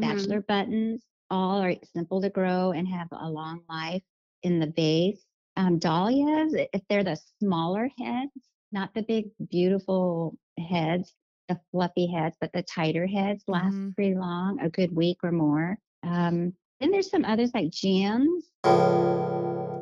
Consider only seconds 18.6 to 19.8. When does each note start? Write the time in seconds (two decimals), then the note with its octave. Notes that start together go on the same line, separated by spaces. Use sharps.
18.64 C#2 A2 F3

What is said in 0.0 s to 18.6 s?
bachelor buttons all are simple to grow and have a long life in the vase. Um, dahlias, if they're the smaller heads, not the big, beautiful heads, the fluffy heads, but the tighter heads last Mhm. pretty long, a good week or more. Um, then there's some others like geums,